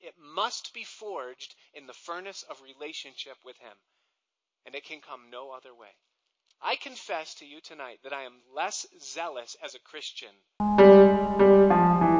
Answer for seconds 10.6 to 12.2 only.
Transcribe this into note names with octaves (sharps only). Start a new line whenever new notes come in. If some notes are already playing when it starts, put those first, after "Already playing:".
Already playing: G#3
G3
G3
F3
E3